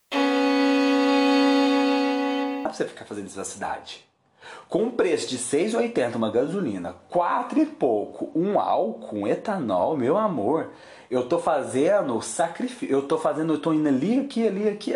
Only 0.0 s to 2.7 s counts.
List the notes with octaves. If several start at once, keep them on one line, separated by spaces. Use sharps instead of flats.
B3 C#4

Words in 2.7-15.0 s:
pra você ficar fazendo isso na cidade. Com um preço de 6,80 uma gasolina, 4 e pouco um álcool, um etanol, meu amor, eu tô fazendo sacrifício, eu tô fazendo, eu tô indo ali, aqui, ali, aqui,